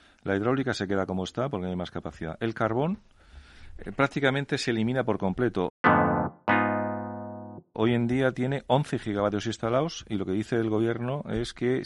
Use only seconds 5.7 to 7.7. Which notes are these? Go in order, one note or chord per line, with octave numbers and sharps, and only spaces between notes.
F2 G#2 D3 F3 A3 B3
G#2 B3 D#4 F4